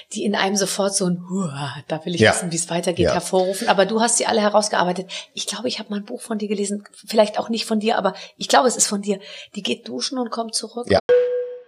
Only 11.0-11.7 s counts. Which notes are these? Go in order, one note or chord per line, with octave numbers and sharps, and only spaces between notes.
B4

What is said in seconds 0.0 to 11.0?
die in einem sofort so ein, Huah, da will ich ja. wissen, wie es weitergeht, ja. hervorrufen. Aber du hast sie alle herausgearbeitet. Ich glaube, ich habe mal ein Buch von dir gelesen, vielleicht auch nicht von dir, aber ich glaube, es ist von dir. Die geht duschen und kommt zurück ja.